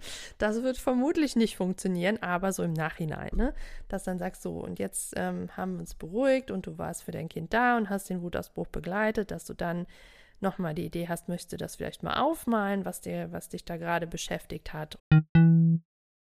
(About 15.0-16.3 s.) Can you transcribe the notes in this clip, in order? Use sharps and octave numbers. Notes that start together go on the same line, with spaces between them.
D#3
E3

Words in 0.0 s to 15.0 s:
das wird vermutlich nicht funktionieren, aber so im Nachhinein, ne? Dass dann sagst so, und jetzt ähm, haben wir uns beruhigt und du warst für dein Kind da und hast den Wutausbruch begleitet, dass du dann nochmal die Idee hast, möchte das vielleicht mal aufmalen, was dir, was dich da gerade beschäftigt hat.